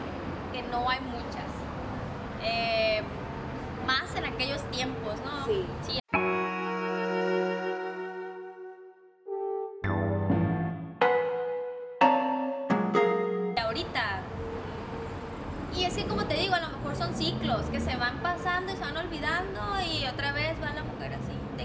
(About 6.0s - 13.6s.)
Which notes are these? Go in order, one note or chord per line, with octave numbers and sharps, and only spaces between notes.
F#3 E4 F#4 A#4 G#5 C#6
G4 A4
E2 G2 A6
A1 A2 F3
B4 F#5 G#5 C6
C4 C#5 D5 F5 A5 A#5
A#2 F#3 G#3
F#3 G#4 A#4 F5